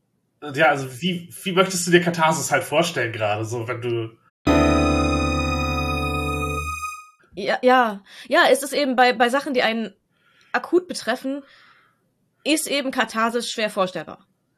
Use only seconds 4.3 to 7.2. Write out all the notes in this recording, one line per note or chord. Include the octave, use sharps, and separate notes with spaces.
D#2 D3 B3 C4 D4 E4 D#6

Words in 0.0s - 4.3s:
Ja, also wie, wie möchtest du dir Katharsis halt vorstellen gerade, so wenn du...